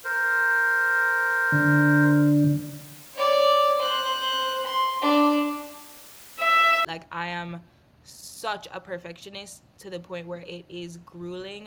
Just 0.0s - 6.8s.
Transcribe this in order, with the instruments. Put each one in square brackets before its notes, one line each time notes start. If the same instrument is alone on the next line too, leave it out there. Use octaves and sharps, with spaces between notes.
[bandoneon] A#4 C5
[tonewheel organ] D3
[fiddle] C#5 D5
C5 F#6
C6
D4
[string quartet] E5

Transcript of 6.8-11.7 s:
Like I am such a perfectionist to the point where it is grueling.